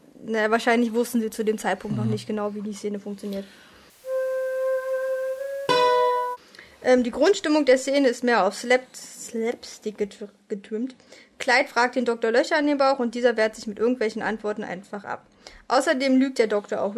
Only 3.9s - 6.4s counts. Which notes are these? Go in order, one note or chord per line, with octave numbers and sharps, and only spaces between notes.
C5
C#5
B4 D#5